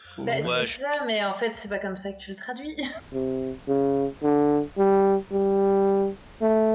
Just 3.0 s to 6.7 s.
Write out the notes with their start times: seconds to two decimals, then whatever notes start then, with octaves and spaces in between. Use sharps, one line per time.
3.14 C3
3.68 C#3
4.23 D3
4.78 G3
5.33 G3
6.42 A3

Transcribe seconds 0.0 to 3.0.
Bah, Ouais, c'est ça, mais en fait, c'est pas comme ça que tu le traduis.